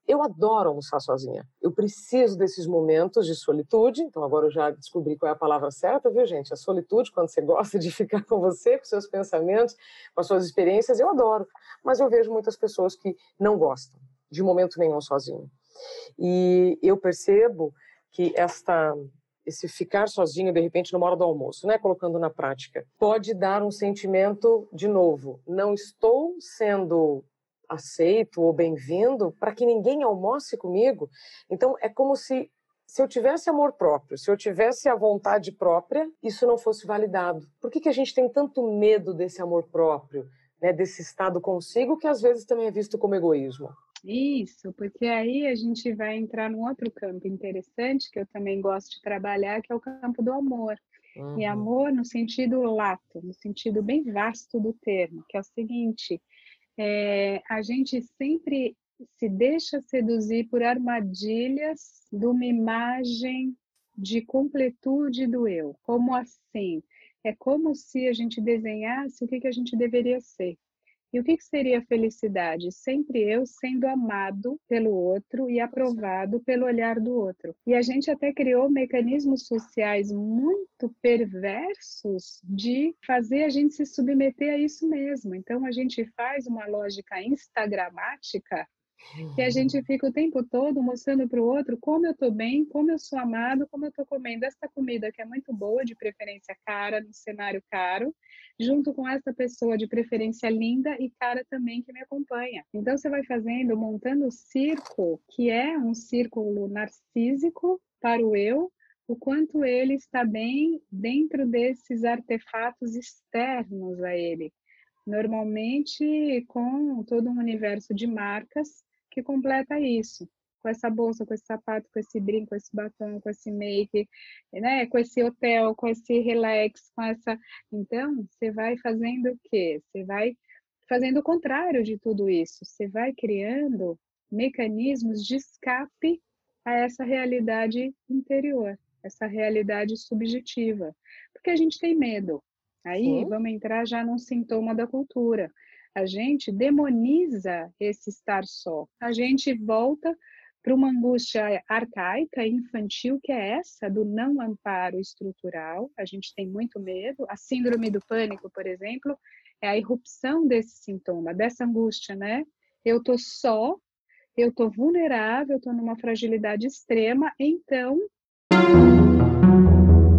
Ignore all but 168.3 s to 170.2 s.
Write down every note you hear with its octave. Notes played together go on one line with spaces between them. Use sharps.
F#3 F4
E2
E2
B2
F#3
E2
E2